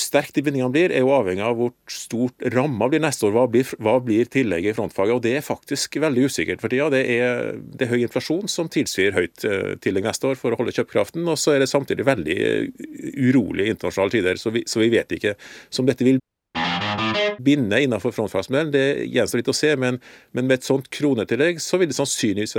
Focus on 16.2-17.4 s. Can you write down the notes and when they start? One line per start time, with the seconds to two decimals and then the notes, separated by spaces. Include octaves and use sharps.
16.56 E2
16.64 F2
16.81 G#2
16.98 A2
17.14 G#3